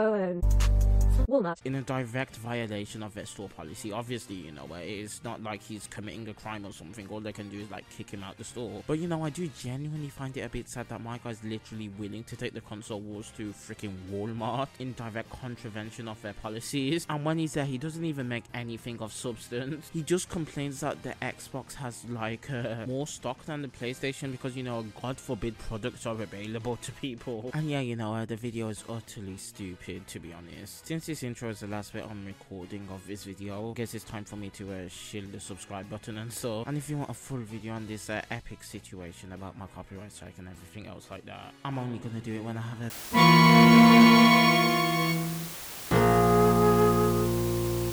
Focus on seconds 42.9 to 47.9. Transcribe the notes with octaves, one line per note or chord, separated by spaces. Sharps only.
E3 A#3 F4 B5 C#6
A#1 A#3 G#4 A#4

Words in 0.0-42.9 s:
Walmart. in a direct violation of their store policy. Obviously, you know, uh, it's not like he's committing a crime or something. All they can do is like kick him out the store. But you know, I do genuinely find it a bit sad that my guy's literally willing to take the console wars to freaking Walmart in direct contravention of their policies. And when he's there, he doesn't even make anything of substance. He just complains that the Xbox has like uh, more stock than the PlayStation because you know, God forbid, products are available to people. And yeah, you know, uh, the video is utterly stupid to be honest. Since this intro is the last bit I'm recording of this video, I guess it's time for me to uh, shield the subscribe button and so. And if you want a full video on this uh, epic situation about my copyright strike and everything else like that, I'm only gonna do it when I have a